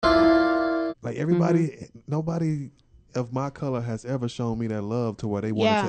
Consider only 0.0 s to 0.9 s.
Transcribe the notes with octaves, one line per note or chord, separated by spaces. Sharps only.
A#3 D4 E4 F4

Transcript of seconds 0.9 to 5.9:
Like everybody, Mm-hmm. nobody of my color has ever shown me that love to where they wanted Yeah.